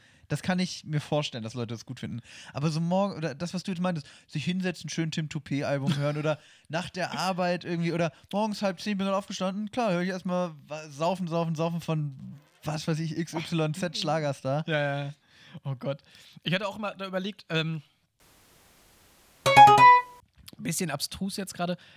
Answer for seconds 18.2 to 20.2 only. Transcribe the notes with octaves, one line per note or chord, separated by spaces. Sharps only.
C#5
G#5
G#4
B4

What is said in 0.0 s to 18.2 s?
Das kann ich mir vorstellen, dass Leute das gut finden. Aber so morgen, oder das, was du jetzt meintest, sich hinsetzen, schön Tim Toupet-Album hören oder nach der Arbeit irgendwie oder morgens halb zehn bin ich aufgestanden, klar, höre ich erstmal saufen, saufen, saufen von was weiß ich, XYZ Schlagerstar. Ja, ja. Oh Gott. Ich hatte auch mal da überlegt, ähm,